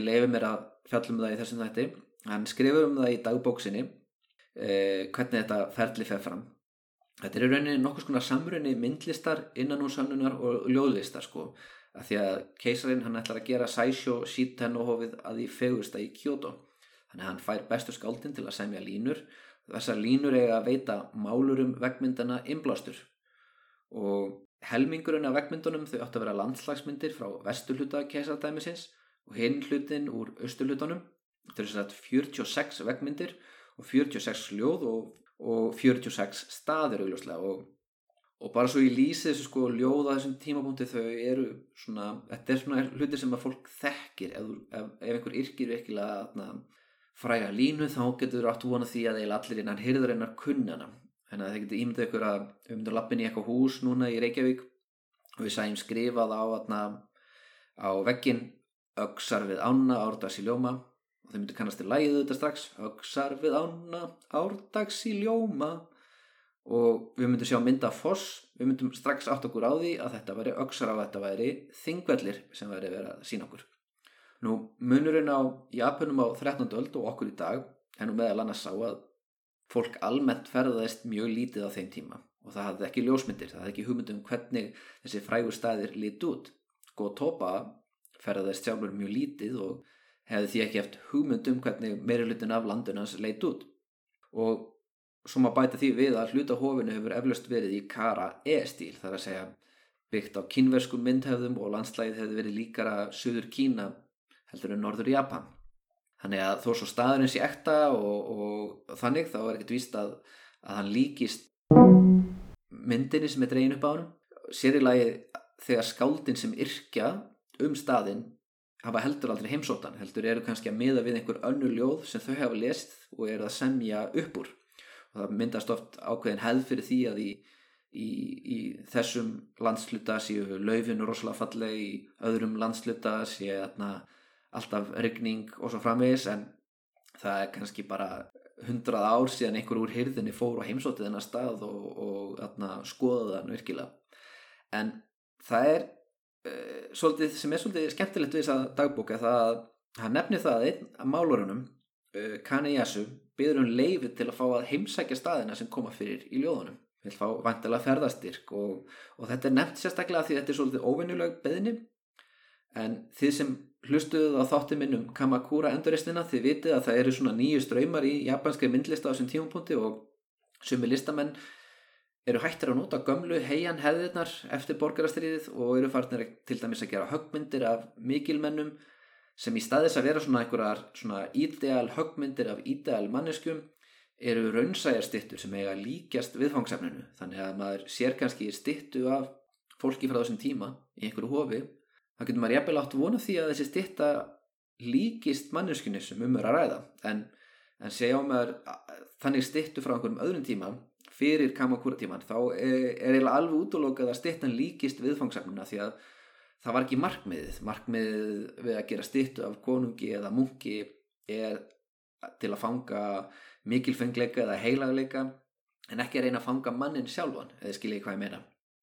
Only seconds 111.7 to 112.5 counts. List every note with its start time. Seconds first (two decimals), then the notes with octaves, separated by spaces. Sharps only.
111.71 D#3
111.76 B3
111.81 F#3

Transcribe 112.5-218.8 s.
myndinni sem er dregin upp á hann. Sér í lagi þegar skáldin sem yrkja um staðin hafa heldur aldrei heimsótan, heldur eru kannski að miða við einhver önnu ljóð sem þau hafa lest og eru að semja upp úr. Og það myndast oft ákveðin hefð fyrir því að í, í, í þessum landsluta séu laufinu rosalega falleg, í öðrum landsluta séu alltaf regning og svo framvegis en það er kannski bara hundrað ár síðan einhver úr hyrðinni fór á heimsótið þennar stað og, og atna, skoða það virkilega en það er uh, svolítið, sem er svolítið skemmtilegt við þessa dagbóka það að hann nefnir það einn að málurunum uh, eh, Kani Yasu byður hún leiði til að fá að heimsækja staðina sem koma fyrir í ljóðunum. Vil fá vantilega ferðastyrk og, og þetta er nefnt sérstaklega því þetta er svolítið óvinnuleg beðni en þið sem hlustuðu á þáttu minnum Kamakura enduristina þið vitið að það eru svona nýju ströymar í japanski myndlista á þessum tímapunkti og sumi listamenn eru hættir að nota gömlu heian hefðirnar eftir borgarastriðið og eru farnir til dæmis að gera högmyndir af mikilmennum sem í staðis að vera svona einhverjar svona ídeal högmyndir af ídeal manneskum eru raunsæjar stittur sem eiga líkjast viðfangsefninu. Þannig að maður sér kannski stittu af fólki frá þessum tíma í einhverju hofi þá getur maður jafnvel átt vona því að þessi stitta líkist manneskunni sem um er að ræða. En, en á maður þannig stittu frá einhverjum öðrum tíma fyrir kamakúra tíman þá er, er eiginlega alveg útlokað að stittan líkist viðfangsefnuna því að það var ekki markmiðið. Markmiðið við að gera stittu af konungi eða munki er til að fanga mikilfengleika eða heilagleika en ekki að reyna að fanga mannin sjálfan eða skilja hvað ég meina.